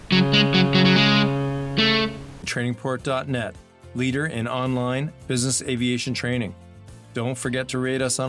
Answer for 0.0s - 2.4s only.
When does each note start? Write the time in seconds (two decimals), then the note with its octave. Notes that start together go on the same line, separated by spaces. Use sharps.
0.12 C#3 F#3
0.33 G#3
0.54 F#3
0.75 F#3
0.85 F#3
0.96 G#3
1.78 A3